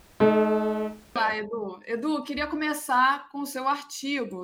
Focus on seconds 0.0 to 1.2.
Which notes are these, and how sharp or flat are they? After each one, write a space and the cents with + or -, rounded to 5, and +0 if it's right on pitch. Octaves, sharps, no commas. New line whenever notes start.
A3 -45 D#4 +0 A4 -20